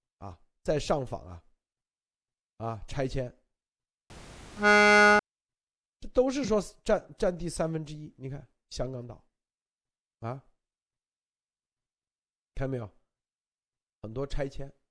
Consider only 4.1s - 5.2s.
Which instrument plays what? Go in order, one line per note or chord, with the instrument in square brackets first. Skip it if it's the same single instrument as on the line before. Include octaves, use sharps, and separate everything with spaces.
[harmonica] G#3